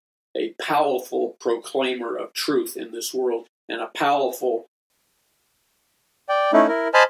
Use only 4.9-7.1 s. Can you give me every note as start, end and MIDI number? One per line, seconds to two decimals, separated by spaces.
6.29 6.51 74
6.29 6.51 79
6.53 6.67 57
6.53 6.67 61
6.53 6.67 63
6.53 6.67 64
6.68 6.88 64
6.68 6.88 70
6.94 7.03 72
6.94 7.03 75
6.94 7.03 80
6.94 7.03 81
6.94 7.03 83
6.94 7.03 89